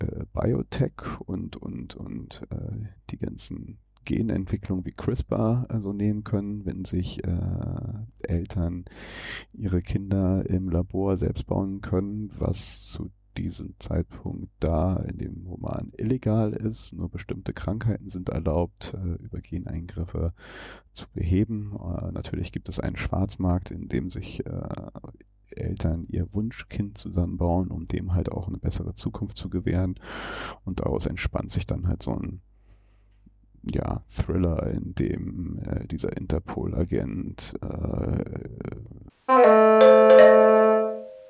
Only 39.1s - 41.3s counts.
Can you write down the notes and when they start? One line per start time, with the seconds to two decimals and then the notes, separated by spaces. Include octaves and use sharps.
39.29 C4
39.36 B3
39.44 A3 D#5
39.81 C5
40.10 C5
40.19 D#5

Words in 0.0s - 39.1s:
äh, Biotech und und und äh, die ganzen Genentwicklung wie CRISPR also nehmen können, wenn sich äh, Eltern ihre Kinder im Labor selbst bauen können, was zu diesem Zeitpunkt da in dem Roman illegal ist. Nur bestimmte Krankheiten sind erlaubt, äh, über Geneingriffe zu beheben. Äh, natürlich gibt es einen Schwarzmarkt, in dem sich äh, Eltern ihr Wunschkind zusammenbauen, um dem halt auch eine bessere Zukunft zu gewähren. Und daraus entspannt sich dann halt so ein ja, Thriller, in dem äh, dieser Interpol-Agent äh,